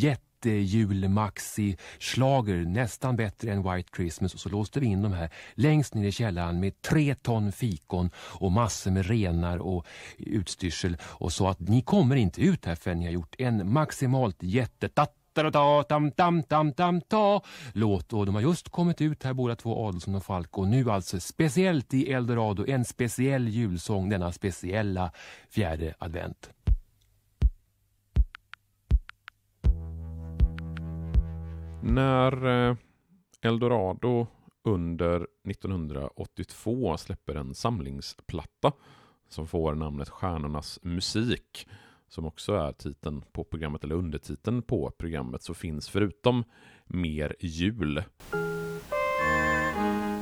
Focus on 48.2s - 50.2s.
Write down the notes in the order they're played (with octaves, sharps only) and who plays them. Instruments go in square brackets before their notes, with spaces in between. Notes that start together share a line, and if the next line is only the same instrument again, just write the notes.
[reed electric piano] E3 G#4 F6
[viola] C5 [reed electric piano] D5
[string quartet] D#2 D#3 A6 [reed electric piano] C#6
[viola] G#3 [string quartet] D#4 G#4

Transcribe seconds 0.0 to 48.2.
jätte julmaxi slager nästan bättre än White Christmas. Och så låste vi in de här längst ner i källaren med tre ton fikon och massor med renar och utstyrsel. Och sa att ni kommer inte ut här förrän ni har gjort en maximalt jätte tam, tam, tam, tam, ta låt. Och de har just kommit ut här båda två Adelsson och Falk. Och nu alltså speciellt i Eldorado en speciell julsång denna speciella fjärde advent. När eh, Eldorado under 1982 släpper en samlingsplatta som får namnet Stjärnornas musik som också är titeln på programmet eller undertiteln på programmet så finns förutom Mer jul